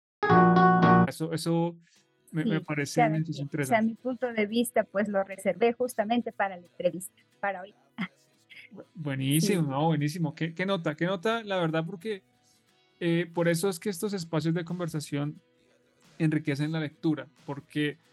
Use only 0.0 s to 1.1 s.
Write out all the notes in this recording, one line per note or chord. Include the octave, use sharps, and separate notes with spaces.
G#4
A#1 A#2 F#4
F#4
A#1 A#2 F#4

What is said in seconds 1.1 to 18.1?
Eso, eso me, parece interesante. O sea, mi punto de vista, pues lo reservé justamente para la entrevista, para hoy. Buenísimo, buenísimo. ¿Qué, ¿Qué, nota? ¿Qué nota? La verdad, porque eh, por eso es que estos espacios de conversación enriquecen la lectura, porque